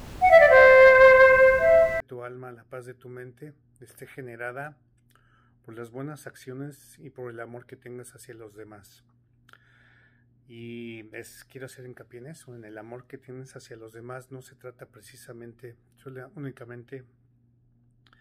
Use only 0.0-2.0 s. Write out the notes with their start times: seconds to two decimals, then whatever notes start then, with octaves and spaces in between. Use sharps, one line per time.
0.22 F#5
0.31 E5
0.40 D5
0.50 C5
1.59 E5